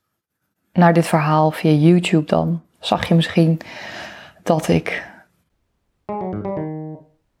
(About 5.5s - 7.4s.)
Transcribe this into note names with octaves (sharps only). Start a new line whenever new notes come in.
G#3
F#3
G#2
G3
D#3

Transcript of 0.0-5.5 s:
naar dit verhaal via YouTube, dan zag je misschien dat ik,